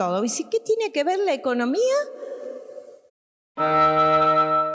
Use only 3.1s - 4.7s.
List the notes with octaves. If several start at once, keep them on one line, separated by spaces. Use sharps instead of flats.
D#3 E6